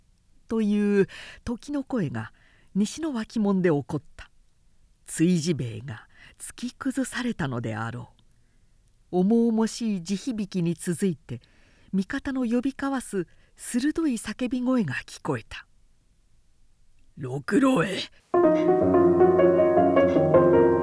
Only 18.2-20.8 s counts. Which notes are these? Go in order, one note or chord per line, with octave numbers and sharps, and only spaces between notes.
F4
F3 D#4
F3
F#4
F#2
F4
F3
F3 F#4
F3 C#5
F3 D#5
F#2 F5
F2 C#5
D#3 C#5
F2 C5
F2 A#4